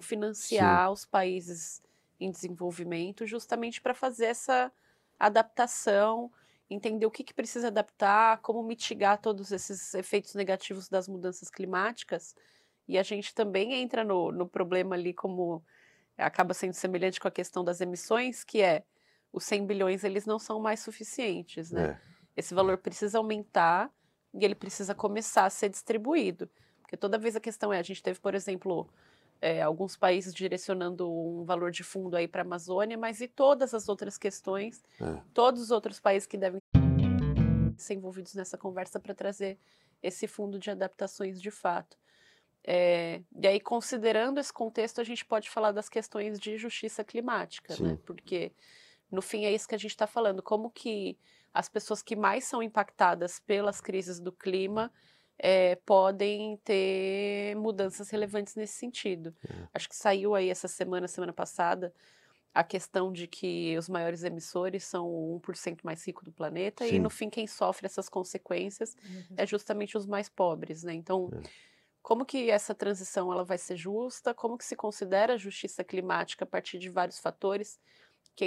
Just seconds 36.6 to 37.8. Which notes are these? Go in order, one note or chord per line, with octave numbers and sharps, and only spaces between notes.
E2 C3 D#3 F3
F#2 B3
C2 D3
C2 A2 D#3 E3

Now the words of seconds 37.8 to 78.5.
ser envolvidos nessa conversa para trazer esse fundo de adaptações de fato. É, e aí, considerando esse contexto, a gente pode falar das questões de justiça climática, né? Sim. né? Porque, no fim, é isso que a gente está falando. Como que as pessoas que mais são impactadas pelas crises do clima é, podem ter mudanças relevantes nesse sentido. É. Acho que saiu aí essa semana, semana passada, a questão de que os maiores emissores são o 1% mais rico do planeta Sim. e, no fim, quem sofre essas consequências uhum. é justamente os mais pobres, né? Então... É como que essa transição ela vai ser justa? Como que se considera a justiça climática a partir de vários fatores? Que